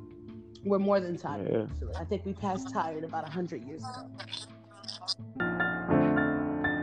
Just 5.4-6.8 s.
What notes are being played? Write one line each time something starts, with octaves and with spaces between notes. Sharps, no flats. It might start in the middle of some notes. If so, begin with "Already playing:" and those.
Already playing: A#1 A#2 F6 A6
F6 A6
F2 D3 A3 C4
F6 A6
A6